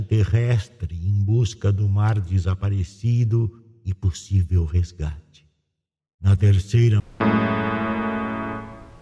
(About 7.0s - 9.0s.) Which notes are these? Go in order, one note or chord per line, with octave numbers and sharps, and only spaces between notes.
F#2 A2 G#3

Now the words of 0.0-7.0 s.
terrestre em busca do mar desaparecido e possível resgate. Na terceira